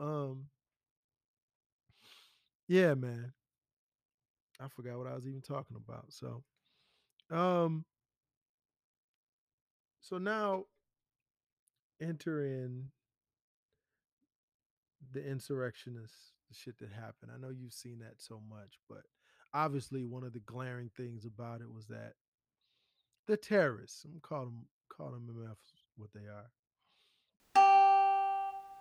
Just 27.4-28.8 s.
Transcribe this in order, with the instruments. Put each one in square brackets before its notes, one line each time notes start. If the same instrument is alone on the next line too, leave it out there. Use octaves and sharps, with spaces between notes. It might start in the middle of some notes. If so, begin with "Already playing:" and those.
[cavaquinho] G4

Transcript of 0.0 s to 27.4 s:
um yeah, man. I forgot what I was even talking about. So, um, so now enter in the insurrectionists, the shit that happened. I know you've seen that so much, but obviously one of the glaring things about it was that the terrorists, I'm call them call them what they are.